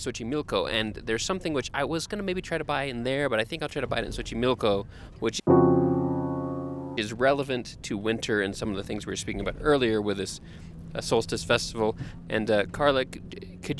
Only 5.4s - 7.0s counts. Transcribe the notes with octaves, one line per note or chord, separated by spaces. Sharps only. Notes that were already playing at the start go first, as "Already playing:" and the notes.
F2 C#3 F3 C4 F#4